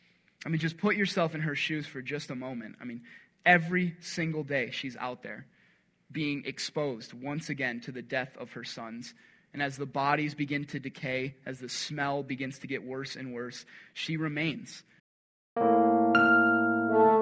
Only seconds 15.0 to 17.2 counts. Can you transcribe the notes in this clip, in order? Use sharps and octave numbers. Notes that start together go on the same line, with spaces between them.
A2 A#3
F6
A3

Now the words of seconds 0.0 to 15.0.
I mean, just put yourself in her shoes for just a moment. I mean, every single day she's out there being exposed once again to the death of her sons. And as the bodies begin to decay, as the smell begins to get worse and worse, she remains